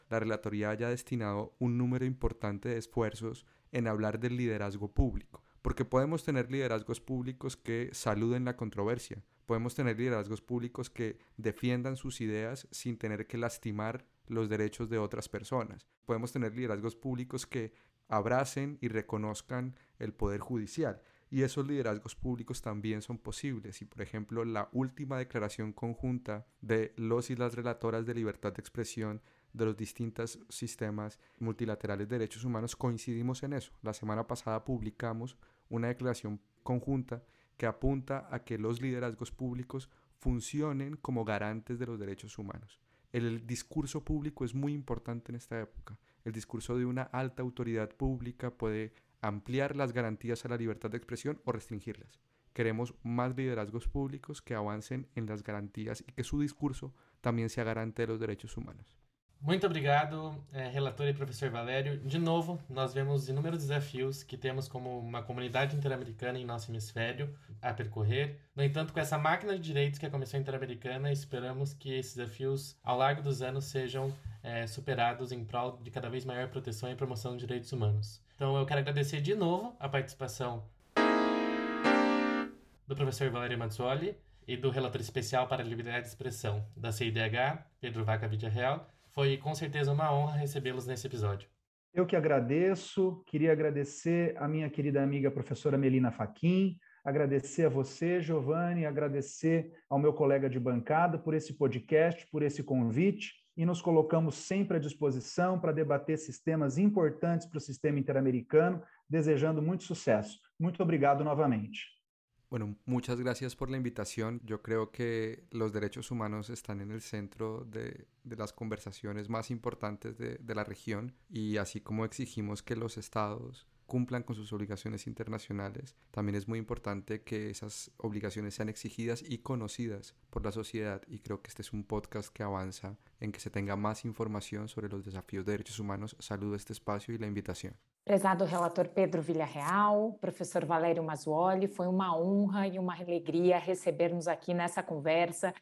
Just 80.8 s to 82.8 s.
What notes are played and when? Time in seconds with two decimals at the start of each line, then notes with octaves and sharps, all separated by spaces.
80.96 A#3 C4 D#4 E4 G#4
81.84 A#3 C4 D4 G4 A#4